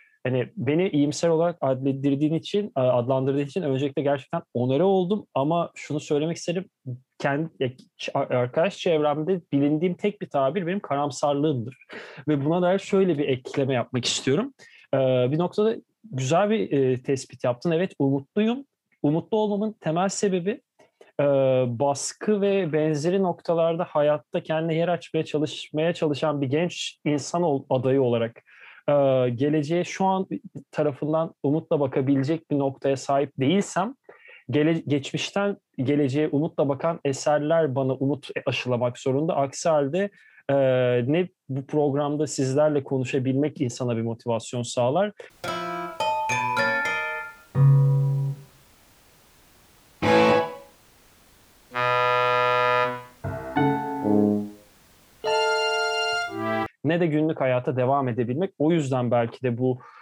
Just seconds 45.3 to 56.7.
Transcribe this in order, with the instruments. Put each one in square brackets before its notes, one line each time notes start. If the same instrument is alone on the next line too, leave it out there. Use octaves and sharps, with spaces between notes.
[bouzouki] F3 E4
[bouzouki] D#5 [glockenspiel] A5
[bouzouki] B2 A5 [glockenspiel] D7 D#7
[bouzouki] A#3 C#4 [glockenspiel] F6 A6
[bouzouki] A#4 D#5 [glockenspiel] C7 D#7
[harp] C#3 G3 B3 A#5 C#6 A#6
[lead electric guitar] A2 E3 [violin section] E4 C#5 G#5 [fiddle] B4
[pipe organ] B2
[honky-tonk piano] C2
[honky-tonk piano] C#3 A3 [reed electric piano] F#5 A5
[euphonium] G#2
[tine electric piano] A4 D#5 A5 [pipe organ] F5 F6
[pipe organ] A2 E4 G4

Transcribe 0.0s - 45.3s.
Hani beni iyimser olarak adlettirdiğin için, adlandırdığın için öncelikle gerçekten onore oldum ama şunu söylemek isterim. Kendi arkadaş çevremde bilindiğim tek bir tabir benim karamsarlığımdır. Ve buna dair şöyle bir ekleme yapmak istiyorum. Ee, bir noktada güzel bir e, tespit yaptın. Evet umutluyum. Umutlu olmamın temel sebebi e, baskı ve benzeri noktalarda hayatta kendine yer açmaya çalışmaya çalışan bir genç insan ol, adayı olarak e, geleceğe şu an tarafından umutla bakabilecek bir noktaya sahip değilsem gele, geçmişten geleceğe umutla bakan eserler bana umut aşılamak zorunda. Aksi halde e, ne bu programda sizlerle konuşabilmek insana bir motivasyon sağlar